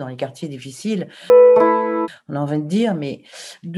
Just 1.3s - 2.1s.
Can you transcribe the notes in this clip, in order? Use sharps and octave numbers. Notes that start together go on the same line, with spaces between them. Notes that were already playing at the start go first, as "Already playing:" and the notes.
Already playing: A3 A4 B4
A3 E4